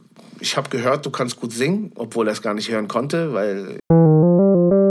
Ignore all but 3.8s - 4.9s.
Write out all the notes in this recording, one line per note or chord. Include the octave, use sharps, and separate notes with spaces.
E3
D#3
F3
G3
F3
G3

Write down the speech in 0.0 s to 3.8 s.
ich habe gehört, du kannst gut singen, obwohl er es gar nicht hören konnte, weil